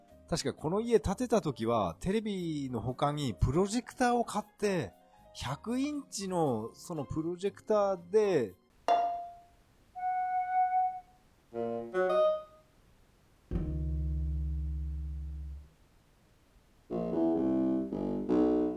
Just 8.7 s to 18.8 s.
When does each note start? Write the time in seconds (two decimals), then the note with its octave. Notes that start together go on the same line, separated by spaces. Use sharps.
8.88 F5
9.96 F#5
11.54 A#2
11.93 F#3
12.09 D#5
13.51 C#2 D#3
16.90 A#1
17.12 E2
17.35 C2
17.91 G1
18.29 B1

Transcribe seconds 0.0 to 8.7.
確かこの家建てた時はテレビの他にプロジェクターを買って 100インチのそのプロジェクターで